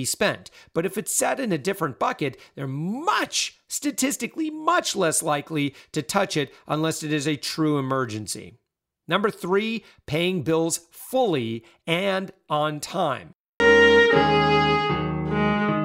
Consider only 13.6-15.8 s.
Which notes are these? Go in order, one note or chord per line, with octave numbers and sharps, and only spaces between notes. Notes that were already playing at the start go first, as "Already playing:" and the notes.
Already playing: D#2 D#3 G#3 C#4 A#4
D#2 D#3 G#3 C#4 G#4
D#2 D#3 F#3
G#3
D#3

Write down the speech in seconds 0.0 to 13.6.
spent. But if it's set in a different bucket, they're much, statistically, much less likely to touch it unless it is a true emergency. Number three, paying bills fully and on time.